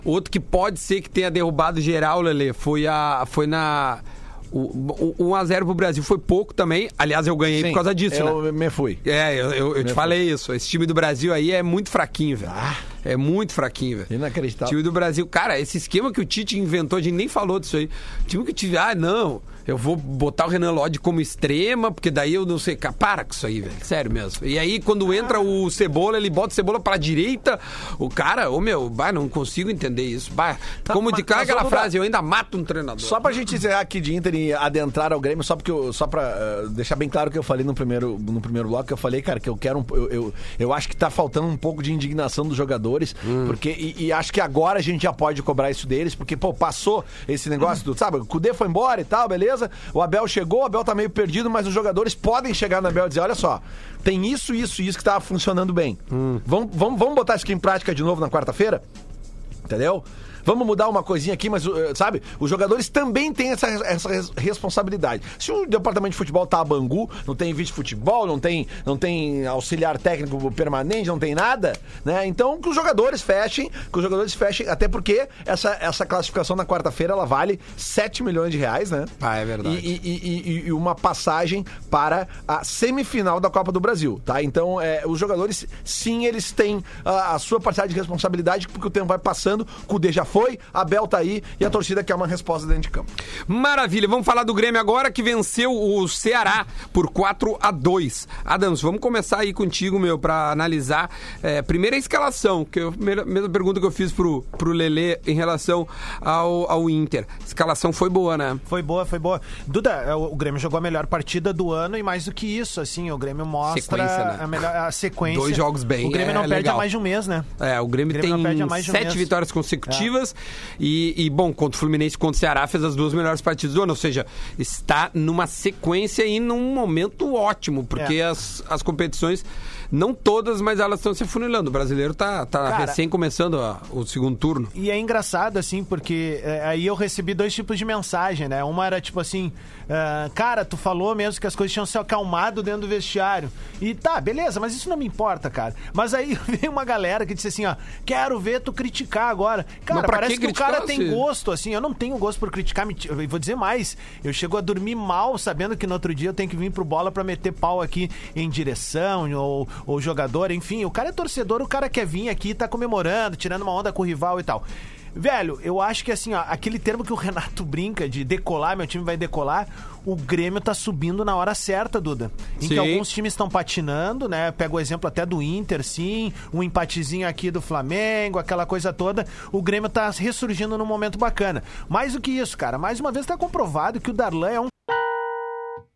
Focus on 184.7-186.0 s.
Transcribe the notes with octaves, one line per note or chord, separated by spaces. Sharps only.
A#4 G5 A#5 B5 F#6